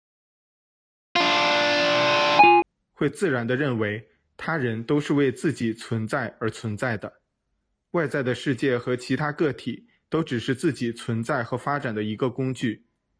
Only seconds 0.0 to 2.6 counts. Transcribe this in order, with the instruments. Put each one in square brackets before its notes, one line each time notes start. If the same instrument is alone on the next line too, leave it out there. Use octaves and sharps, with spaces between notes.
[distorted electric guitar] D4 F4
[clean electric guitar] F4 G#5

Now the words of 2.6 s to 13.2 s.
会自然地认为他人都是为自己存在而存在的，外在的世界和其他个体都只是自己存在和发展的一个工具。